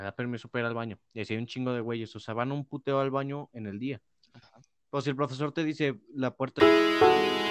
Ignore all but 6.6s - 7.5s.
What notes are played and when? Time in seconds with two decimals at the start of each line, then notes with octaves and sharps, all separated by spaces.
6.61 G#3 E4 G#4
7.01 F#4 A4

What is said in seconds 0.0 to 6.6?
da permiso para ir al baño. Y así hay un chingo de güeyes, o sea, van un puteo al baño en el día. Ajá. Pues si el profesor te dice, la puerta